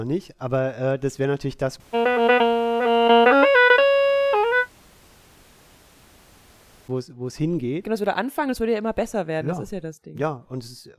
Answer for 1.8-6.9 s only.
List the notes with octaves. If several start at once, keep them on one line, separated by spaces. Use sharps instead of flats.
A#3
B3
A#3
B3
A#3
B3
A#3
A#3
B3
C#4
C#5
B4
B4
C#5
G#4
A#4
B4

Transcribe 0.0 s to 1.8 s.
nicht. Aber äh, das wäre natürlich das,